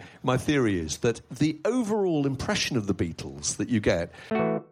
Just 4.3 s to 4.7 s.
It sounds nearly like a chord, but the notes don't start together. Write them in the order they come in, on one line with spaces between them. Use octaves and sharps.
A3 F#4 E3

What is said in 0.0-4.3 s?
my theory is that the overall impression of the Beatles that you get